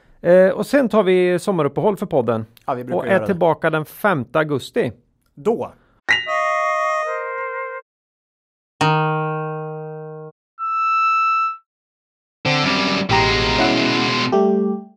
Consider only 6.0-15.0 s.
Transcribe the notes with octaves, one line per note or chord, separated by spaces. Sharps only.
A#6 B6 F7
D#5 F5 C#6
A#4 C5
D#3
E6
D3 C4
F#2 G3
A1 B2 G#3 G4 A#5
C#4 E4 F#5
G3 A3 G4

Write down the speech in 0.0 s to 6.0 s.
Eh, och sen tar vi sommaruppehåll för podden. Ja, vi brukar Och göra är det. tillbaka den 5 augusti. Då.